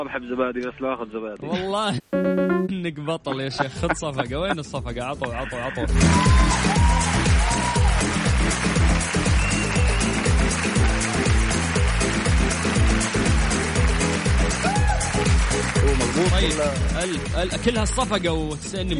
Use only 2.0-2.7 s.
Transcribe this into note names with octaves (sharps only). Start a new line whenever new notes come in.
F#3 C#4
C#4
C#4
F4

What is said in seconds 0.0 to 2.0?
بحب زبادي بس لا اخذ زبادي. والله